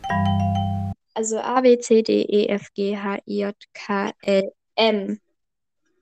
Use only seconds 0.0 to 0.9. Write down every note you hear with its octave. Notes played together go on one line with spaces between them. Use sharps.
G5
G2 E3 G3 F5
G5
F5
G5